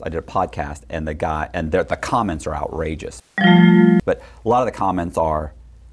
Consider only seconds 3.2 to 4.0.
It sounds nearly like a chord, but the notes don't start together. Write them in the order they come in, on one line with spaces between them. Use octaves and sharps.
G3 F3 F4 A3